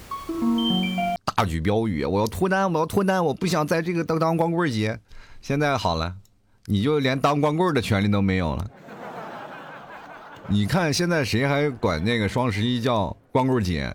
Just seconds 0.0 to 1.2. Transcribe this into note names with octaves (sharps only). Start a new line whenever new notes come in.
C#6
E4
A#3
G7
F#3
D7
F5